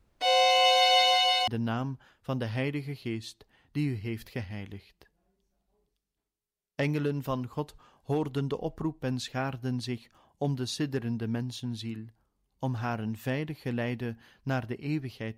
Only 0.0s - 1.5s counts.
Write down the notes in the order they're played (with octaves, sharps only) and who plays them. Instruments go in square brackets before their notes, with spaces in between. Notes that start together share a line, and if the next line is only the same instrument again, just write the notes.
[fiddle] C5 F#5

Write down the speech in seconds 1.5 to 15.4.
de naam van de Heilige Geest, die u heeft geheiligd. Engelen van God hoorden de oproep en schaarden zich om de sidderende mensenziel, om haar een veilig geleide naar de eeuwigheid